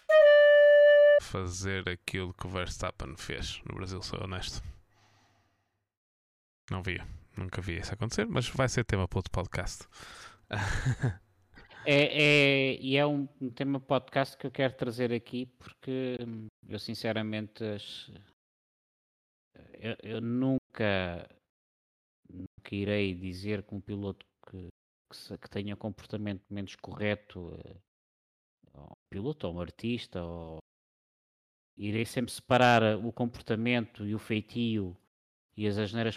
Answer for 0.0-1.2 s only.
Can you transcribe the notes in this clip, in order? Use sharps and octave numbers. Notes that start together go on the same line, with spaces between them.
D#5
D5